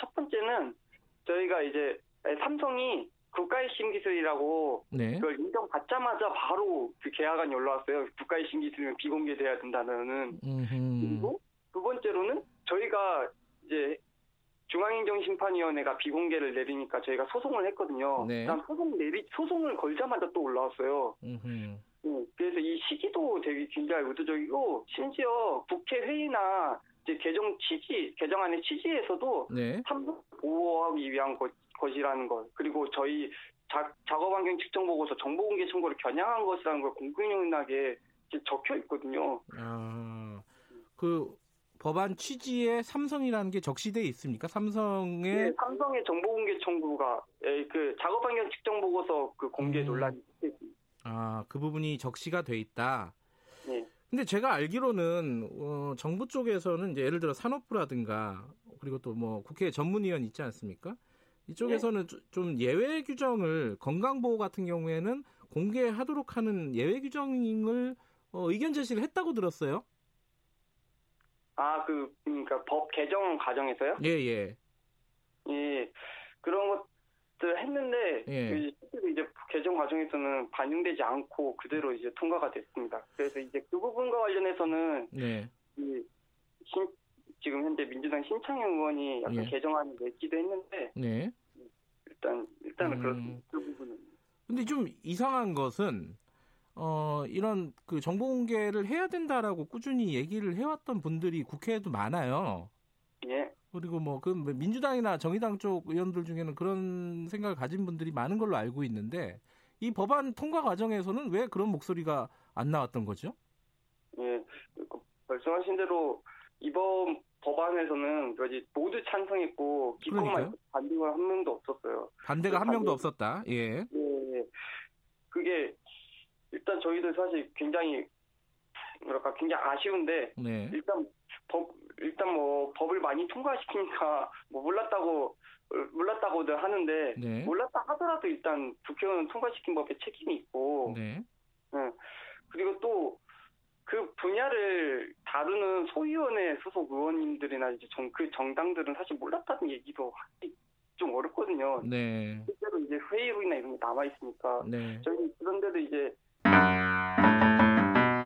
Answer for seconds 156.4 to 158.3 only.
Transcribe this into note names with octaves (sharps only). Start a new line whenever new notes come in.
G2
F#2
G2
A2
A2
A2
G2
B2